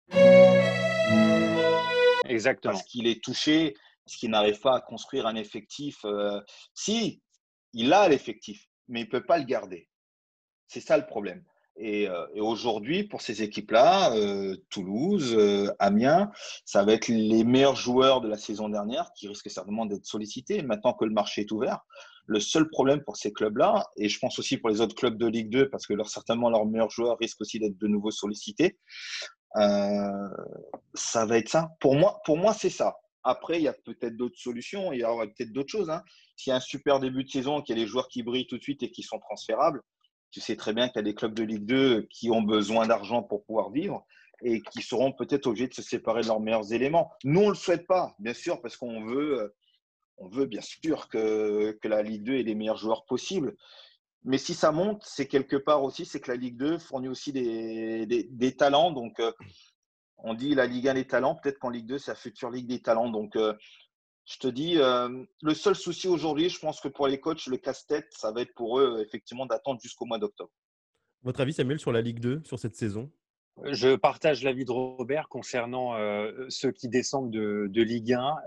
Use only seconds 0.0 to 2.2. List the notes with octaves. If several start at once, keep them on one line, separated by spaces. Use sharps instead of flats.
B2 F#3 C#5
E5
A2 E3
B4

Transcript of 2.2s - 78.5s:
Exactement. parce qu'il est touché parce qu'il n'arrive pas à construire un effectif. Euh, si, il a l'effectif, mais il ne peut pas le garder. C'est ça le problème. Et, aujourd'hui, pour ces équipes-là, Toulouse, Amiens, ça va être les meilleurs joueurs de la saison dernière qui risquent certainement d'être sollicités. Maintenant que le marché est ouvert, le seul problème pour ces clubs-là, et je pense aussi pour les autres clubs de Ligue 2, parce que leur, certainement leurs meilleurs joueurs risquent aussi d'être de nouveau sollicités, ça va être ça. Pour moi, pour moi c'est ça. Après, il y a peut-être d'autres solutions, il y aura peut-être d'autres choses. Hein. S'il y a un super début de saison, qu'il y a des joueurs qui brillent tout de suite et qui sont transférables, tu sais très bien qu'il y a des clubs de Ligue 2 qui ont besoin d'argent pour pouvoir vivre et qui seront peut-être obligés de se séparer de leurs meilleurs éléments. Nous, on ne le souhaite pas, bien sûr, parce qu'on veut, on veut bien sûr que, la Ligue 2 ait les meilleurs joueurs possibles. Mais si ça monte, c'est quelque part aussi, c'est que la Ligue 2 fournit aussi des, des, talents. Donc, euh, on dit la Ligue 1 des talents. Peut-être qu'en Ligue 2, c'est la future Ligue des talents. Donc, euh, je te dis, euh, le seul souci aujourd'hui, je pense que pour les coachs, le casse-tête, ça va être pour eux, effectivement, d'attendre jusqu'au mois d'octobre. Votre avis, Samuel, sur la Ligue 2, sur cette saison? Je partage l'avis de Robert concernant ceux qui descendent de, Ligue 1.